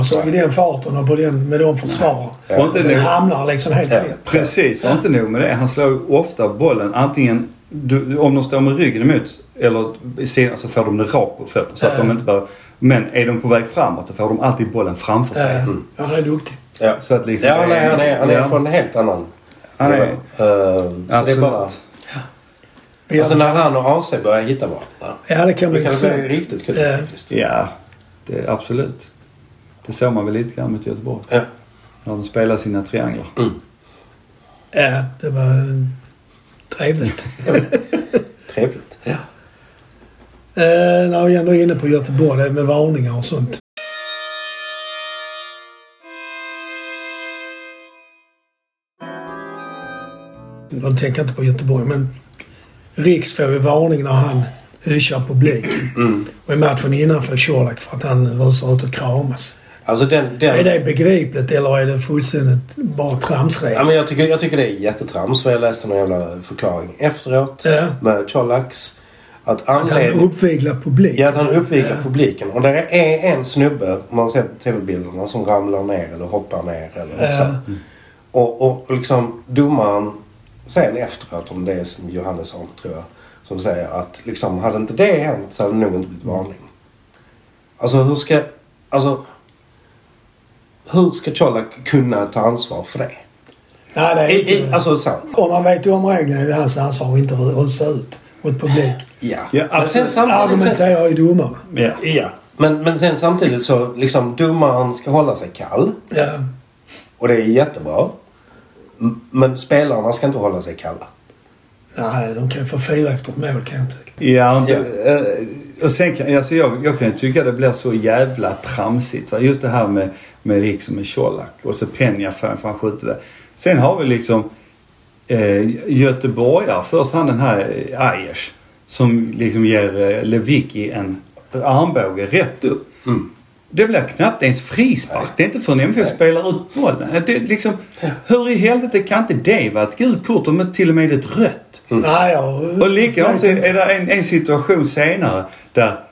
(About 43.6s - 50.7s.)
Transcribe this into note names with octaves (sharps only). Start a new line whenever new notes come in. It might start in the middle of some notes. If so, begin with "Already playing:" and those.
F4 A#4 D5 D#5
E4 C5 D#6
E3 F3 C#4 F#4 G6
G#2 F4 G4 G#4
F2 G5 D#6
A#1
B1 A3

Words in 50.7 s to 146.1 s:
Då tänker inte på Göteborg, men Riks får ju varning när han hyschar publiken. Mm. Och i matchen innan får Colak för att han rusar ut och kramas. Alltså den... den Är det begripligt eller är det fullständigt bara tramsregel? Ja, men jag, tycker, jag tycker det är jättetrams för jag läste någon jävla förklaring efteråt Ja. med Cholax. Att Att han uppviglar publiken. Ja, att han uppviglar Ja. publiken. Och där är en snubbe, om man ser på tv-bilderna, som ramlar ner eller hoppar ner eller Ja. så. Och, och, och liksom domaren sen efteråt, om det är som Johannesson tror jag, som säger att liksom hade inte det hänt så hade det nog inte blivit varning. Alltså hur ska... Alltså... Hur ska Colak kunna ta ansvar för det? Nej, det är inte... i, alltså så. Om man vet ju om reglerna är det hans ansvar att inte rusa ut mot publik. Ja. Ja, men sen samtidigt... Argumenterar ju domarna. Ja. ja. Men, men sen samtidigt så liksom domaren ska hålla sig kall. Ja. Och det är jättebra. Men spelarna ska inte hålla sig kalla. Nej, de kan ju få fira efter ett mål kan jag tycka. Ja, inte, eh, och sen kan, alltså jag, jag kan ju tycka det blir så jävla tramsigt. Va? Just det här med, med Riks och med Colak och så Penny-affären för han skjuter det. Sen har vi liksom eh, Göteborgare. Först han den här eh, Ayers som liksom ger eh, Lewicki en armbåge rätt upp. Mm. Det blir knappt ens frispark. Det är inte förrän MFF spelar ut bollen. Det är liksom, hur i helvete kan inte det vara ett gult kort om till och med ett rött? Nej, ja. Och likadant så är det en, en situation senare där